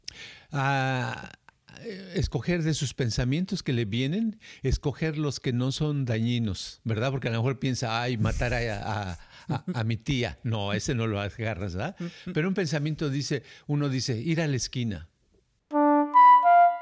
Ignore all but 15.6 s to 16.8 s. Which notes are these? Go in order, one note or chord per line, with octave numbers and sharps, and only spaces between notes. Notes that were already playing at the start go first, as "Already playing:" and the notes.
D4
B5
F5